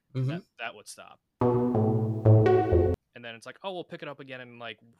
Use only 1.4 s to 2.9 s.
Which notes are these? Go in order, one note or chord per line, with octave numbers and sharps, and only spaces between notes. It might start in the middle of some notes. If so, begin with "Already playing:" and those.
B2
A2
A2
F#4
F2